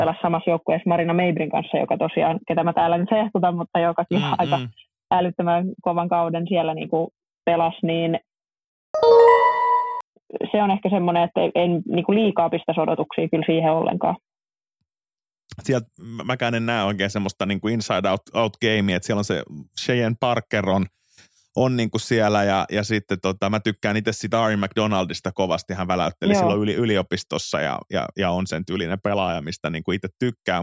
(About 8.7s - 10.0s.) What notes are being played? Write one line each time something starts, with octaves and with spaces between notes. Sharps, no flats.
D#5
A#4
C#5
A#5
B5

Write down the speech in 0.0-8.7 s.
pelasi samassa joukkueessa Marina Meibrin kanssa, joka tosiaan, ketä mä täällä nyt hehkutan, mutta joka kyllä mm, aika mm. älyttömän kovan kauden siellä niin kuin pelasi, niin